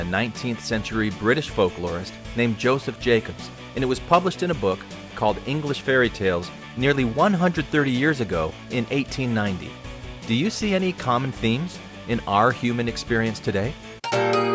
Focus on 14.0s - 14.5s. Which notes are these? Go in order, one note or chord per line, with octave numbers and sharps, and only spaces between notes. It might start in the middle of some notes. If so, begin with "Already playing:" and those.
A#4
A#2 G3 A#3 A4
G#4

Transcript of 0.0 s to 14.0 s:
a 19th century British folklorist named Joseph Jacobs, and it was published in a book called English Fairy Tales nearly 130 years ago in 1890. Do you see any common themes in our human experience today?